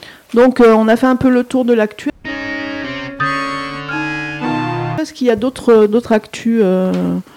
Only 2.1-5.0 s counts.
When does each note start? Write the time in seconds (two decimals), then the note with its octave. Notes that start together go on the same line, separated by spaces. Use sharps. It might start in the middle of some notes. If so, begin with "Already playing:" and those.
2.25 C#4 D#4 G#4
2.83 C4 G4
3.20 D3 C#4 C#6 D#6 G6 A6
3.89 D#4 G#5 F6
4.41 B2 D#3 F4 A5